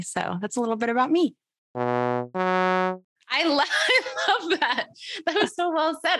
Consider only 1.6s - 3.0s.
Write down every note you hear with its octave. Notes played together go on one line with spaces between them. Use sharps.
B2
F#3